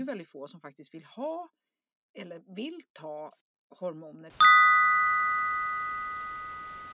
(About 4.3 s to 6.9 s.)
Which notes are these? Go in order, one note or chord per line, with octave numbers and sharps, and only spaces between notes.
D#6 F#6 B6